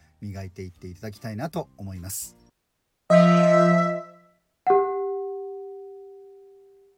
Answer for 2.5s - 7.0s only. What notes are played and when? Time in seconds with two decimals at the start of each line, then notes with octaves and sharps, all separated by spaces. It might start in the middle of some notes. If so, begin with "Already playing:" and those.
3.10 F3 D#5 E5
4.67 G4 F#5